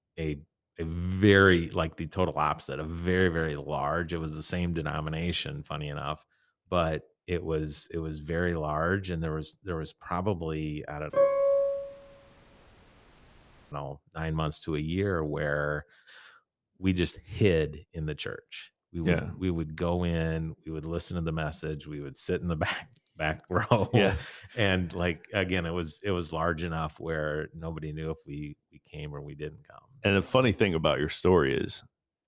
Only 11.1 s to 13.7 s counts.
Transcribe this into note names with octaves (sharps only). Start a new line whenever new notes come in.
C5 C#5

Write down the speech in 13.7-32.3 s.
know 9 months to a year where we just hid in the church we would Yeah. we would go in we would listen to the message we would sit in the back back row Yeah. and like again it was it was large enough where nobody knew if we we came or we didn't come And the funny thing about your story is